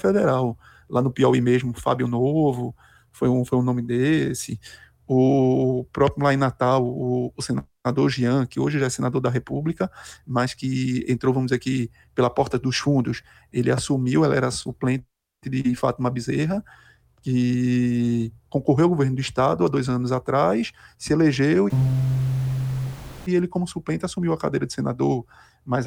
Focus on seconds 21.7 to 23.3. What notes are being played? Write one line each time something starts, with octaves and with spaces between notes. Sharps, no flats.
C3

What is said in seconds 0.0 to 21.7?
Federal. Lá no Piauí mesmo, Fábio Novo foi um, foi um nome desse. O próprio lá em Natal, o, o senador Jean, que hoje já é senador da República, mas que entrou, vamos dizer pela porta dos fundos. Ele assumiu, ela era suplente de Fátima Bezerra, que concorreu ao governo do Estado há dois anos atrás, se elegeu